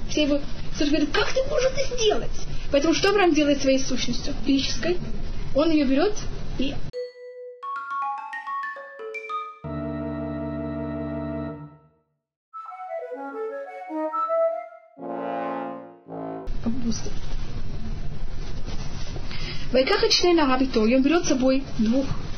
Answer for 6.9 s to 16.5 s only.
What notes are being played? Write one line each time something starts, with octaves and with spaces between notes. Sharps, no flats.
B4
C#6
F6
C#6
G#5
A5
A#6
C#6
A6
C#5
A4
D7
D#6
D#2 D3 A#4 E5
E6
F#5
E5
B4
C#4
A4
C#5
F#5
D#4
E6
E5
F5
A#2 F3 A3 C#4
A1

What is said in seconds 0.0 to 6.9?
все его... Слушай, говорит, как ты можешь это сделать? Поэтому что Авраам делает своей сущностью физической? Он ее берет и